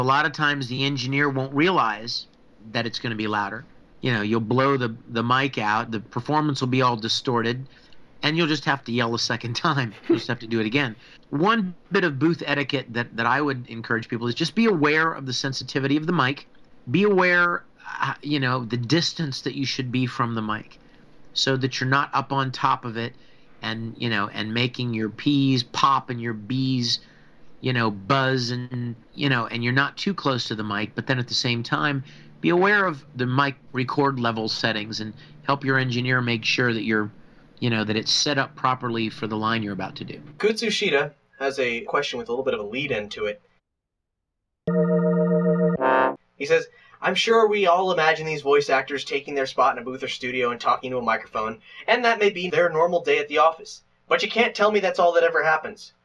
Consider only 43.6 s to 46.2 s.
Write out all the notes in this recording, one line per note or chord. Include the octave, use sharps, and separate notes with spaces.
F3 A#4 D#5
C#2 C3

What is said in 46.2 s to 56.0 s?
He says, I'm sure we all imagine these voice actors taking their spot in a booth or studio and talking to a microphone, and that may be their normal day at the office. But you can't tell me that's all that ever happens.